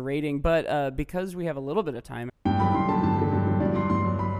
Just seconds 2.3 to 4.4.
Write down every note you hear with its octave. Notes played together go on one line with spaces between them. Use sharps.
G2 G5
D3 F#3 B5
G2 C6
D3 F#3 A5
G2 A5
D3 F#3
G2
D3 F#3
G2 D5
F#3 C6
G2 C6
F#3
B5